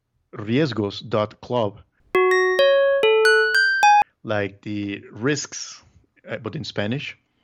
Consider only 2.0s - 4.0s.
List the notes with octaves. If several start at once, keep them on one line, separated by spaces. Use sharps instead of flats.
F#4
A#6
C#5
A4
F#6
G6
G#5